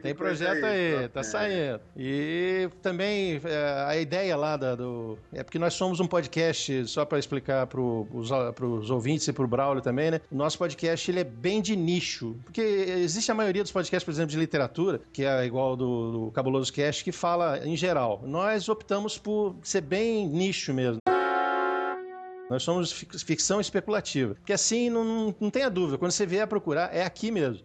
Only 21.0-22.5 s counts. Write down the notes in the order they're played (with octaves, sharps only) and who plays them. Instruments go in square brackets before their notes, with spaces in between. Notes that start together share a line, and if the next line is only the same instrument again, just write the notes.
[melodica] C#4 F4 A4 C5 [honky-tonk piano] F#4